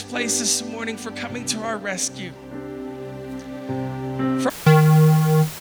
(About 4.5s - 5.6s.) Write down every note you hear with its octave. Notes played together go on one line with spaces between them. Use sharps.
D#3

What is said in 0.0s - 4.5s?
place this morning, for coming to our rescue, for